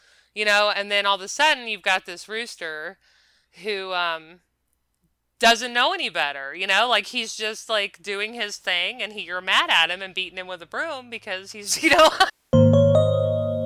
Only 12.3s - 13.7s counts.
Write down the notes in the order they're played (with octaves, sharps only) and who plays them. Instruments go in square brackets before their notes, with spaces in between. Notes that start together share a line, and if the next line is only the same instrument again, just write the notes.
[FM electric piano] G#2 D#3 A#3 C5
C#5
D#5